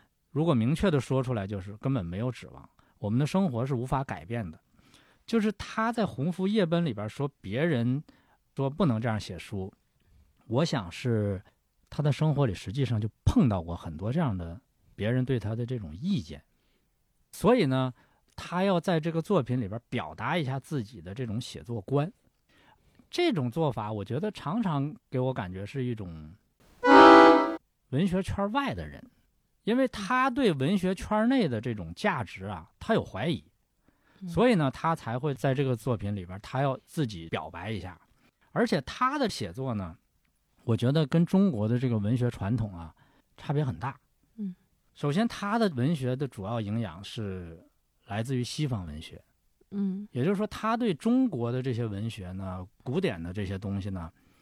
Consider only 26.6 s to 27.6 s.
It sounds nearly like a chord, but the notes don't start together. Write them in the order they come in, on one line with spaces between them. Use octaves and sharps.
B4 C#4 D#4 G4 E4